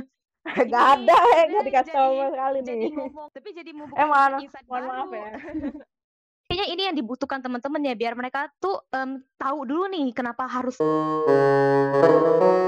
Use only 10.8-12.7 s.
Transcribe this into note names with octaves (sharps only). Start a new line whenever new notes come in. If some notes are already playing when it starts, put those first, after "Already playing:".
Already playing: D#3
C#3
C#3
E3
D#3
E3
F#3